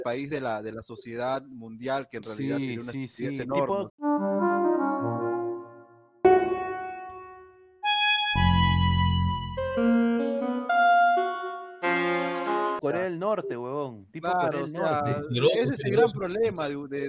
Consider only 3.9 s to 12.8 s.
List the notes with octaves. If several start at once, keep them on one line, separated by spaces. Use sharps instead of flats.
D4
G3
F4
D#4
C#4
A#2
F4
F#4
G#5
F1 B5
C5
A#3
C#4
B3
F5
F#4
F3 C#4 F4
G#3